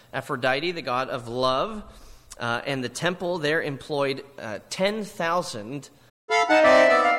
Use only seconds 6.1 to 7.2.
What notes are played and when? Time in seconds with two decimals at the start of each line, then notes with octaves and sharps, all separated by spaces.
6.31 A4 F5 B5
6.49 D#4 F#5 A5
6.64 C4 D5 E5
6.89 B3 D5 E6
7.03 F5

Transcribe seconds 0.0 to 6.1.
Aphrodite, the god of love. Uh, and the temple there employed uh, 10,000